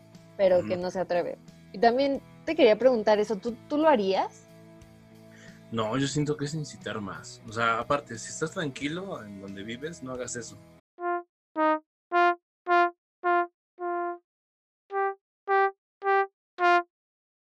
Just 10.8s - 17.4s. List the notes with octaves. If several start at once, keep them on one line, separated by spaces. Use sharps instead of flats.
F4
D#4
F4
F4
F4
F4
G4
G4
G4
F4